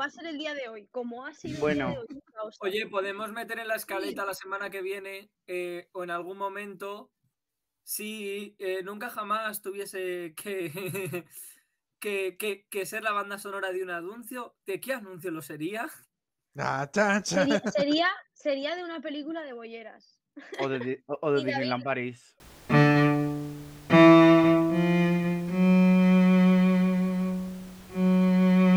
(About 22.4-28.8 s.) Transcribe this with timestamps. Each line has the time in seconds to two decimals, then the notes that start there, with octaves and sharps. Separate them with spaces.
22.71 D3
23.91 E3
24.71 F3
25.51 F#3
27.93 F#3